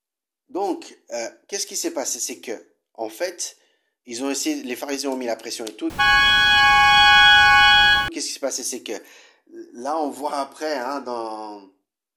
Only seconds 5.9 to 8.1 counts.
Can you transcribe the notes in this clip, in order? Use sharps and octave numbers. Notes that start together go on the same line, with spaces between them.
G#5 C#6 F#6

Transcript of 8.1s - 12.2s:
Qu'est-ce qui s'est passé? C'est que là, on voit après, hein, dans,